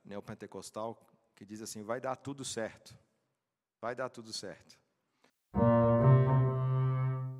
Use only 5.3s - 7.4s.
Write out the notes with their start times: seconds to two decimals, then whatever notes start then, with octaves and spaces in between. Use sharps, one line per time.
5.55 A#2
5.99 C3
6.44 C3